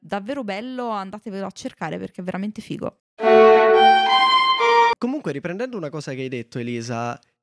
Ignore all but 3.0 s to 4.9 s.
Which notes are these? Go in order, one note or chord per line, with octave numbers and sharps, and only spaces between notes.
A3 F#4
G5
C6
A#4 D6